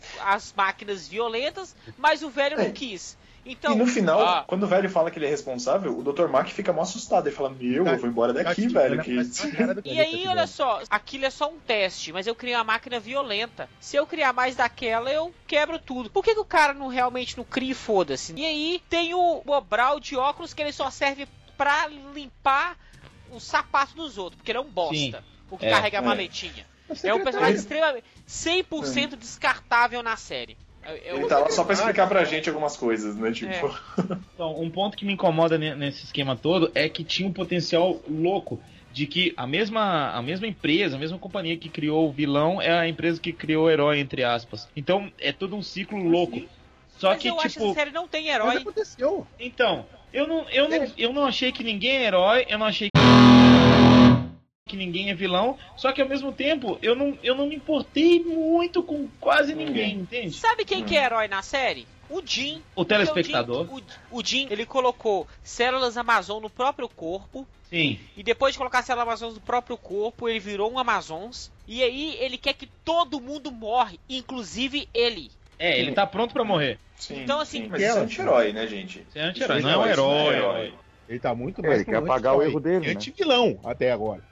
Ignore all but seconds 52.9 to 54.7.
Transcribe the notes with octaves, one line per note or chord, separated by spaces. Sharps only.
E2 B2